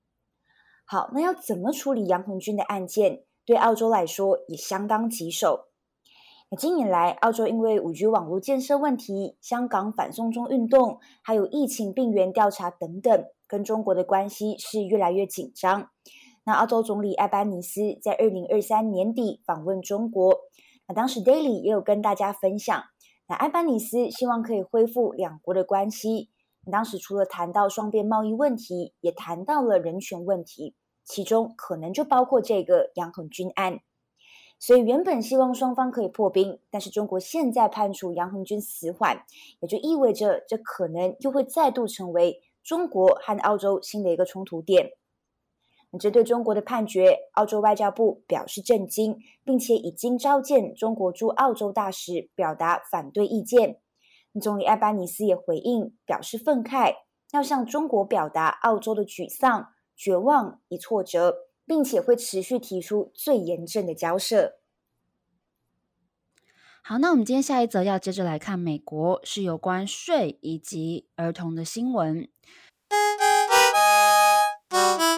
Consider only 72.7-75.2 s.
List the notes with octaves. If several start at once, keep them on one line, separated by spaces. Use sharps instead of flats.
G#4
G#4 G5
G4 A#4 B4
D#5 G#5
G3 F#4
E4